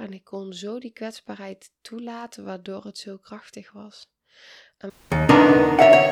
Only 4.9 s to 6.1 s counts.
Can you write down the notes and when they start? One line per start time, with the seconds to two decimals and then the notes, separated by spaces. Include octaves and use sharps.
5.12 D#2
5.29 B3 D4 D#4 A#4
5.79 C#5 E5 F#5
5.93 C#5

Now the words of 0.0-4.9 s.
en ik kon zo die kwetsbaarheid toelaten, waardoor het zo krachtig was. En